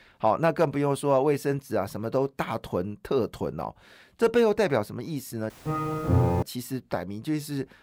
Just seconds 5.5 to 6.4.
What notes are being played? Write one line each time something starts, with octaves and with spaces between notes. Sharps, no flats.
D#3
F2 B2